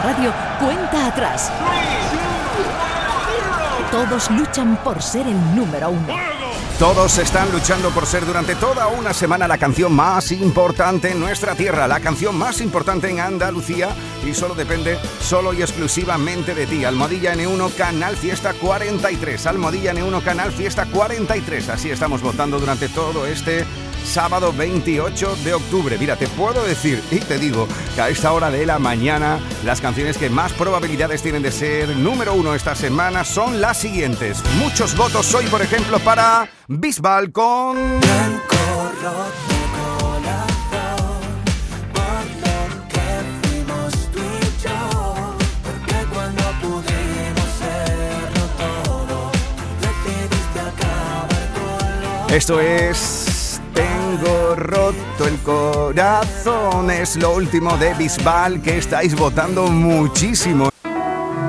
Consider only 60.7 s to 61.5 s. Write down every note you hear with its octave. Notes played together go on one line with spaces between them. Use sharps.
D#2 E4
F#4
E4
C#3 E3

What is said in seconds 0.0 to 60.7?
Radio, cuenta atrás. Todos luchan por ser el número uno. Todos están luchando por ser durante toda una semana la canción más importante en nuestra tierra, la canción más importante en Andalucía y solo depende solo y exclusivamente de ti. Almohadilla N1 Canal Fiesta 43. Almohadilla N1 Canal Fiesta 43. Así estamos votando durante todo este sábado 28 de octubre. Mira, te puedo decir y te digo que a esta hora de la mañana las canciones que más probabilidades tienen de ser número uno esta semana son las siguientes. Muchos votos hoy, por ejemplo, para Bisbal con... Esto es Tengo roto el corazón. Es lo último de Bisbal que estáis votando muchísimo